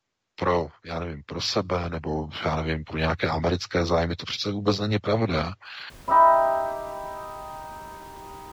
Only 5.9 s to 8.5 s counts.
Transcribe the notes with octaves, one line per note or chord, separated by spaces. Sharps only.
D#4 G4 E5 B5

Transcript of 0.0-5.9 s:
pro, já nevím, pro sebe, nebo já nevím, pro nějaké americké zájmy. To přece vůbec není pravda.